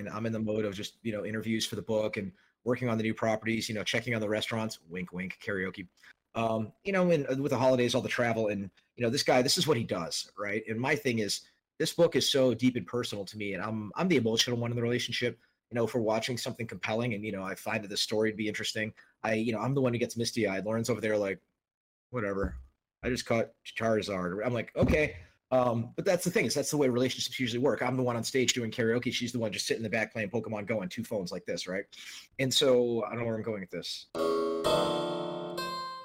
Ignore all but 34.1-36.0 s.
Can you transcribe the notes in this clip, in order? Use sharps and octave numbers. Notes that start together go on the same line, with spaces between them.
E2 C#4
F2 D3 D#3 A3 B3 C4
C5